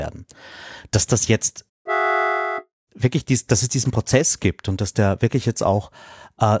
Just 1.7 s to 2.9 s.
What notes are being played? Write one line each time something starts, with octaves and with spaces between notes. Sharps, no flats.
F#4 G#4 E5 F5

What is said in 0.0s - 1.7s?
werden. Dass das jetzt